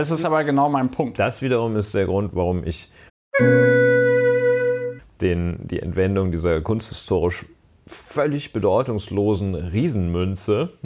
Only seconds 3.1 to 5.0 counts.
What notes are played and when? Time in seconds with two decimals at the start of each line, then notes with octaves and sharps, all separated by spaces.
3.34 C#5
3.39 B2 A#3 C#4 B4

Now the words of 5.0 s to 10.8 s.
den, die Entwendung dieser kunsthistorisch völlig bedeutungslosen Riesenmünze